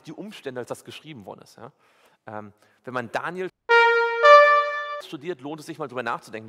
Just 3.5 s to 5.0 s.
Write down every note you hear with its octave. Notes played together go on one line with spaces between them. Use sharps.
A#4
D5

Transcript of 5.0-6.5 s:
studiert, lohnt es sich mal darüber nachzudenken,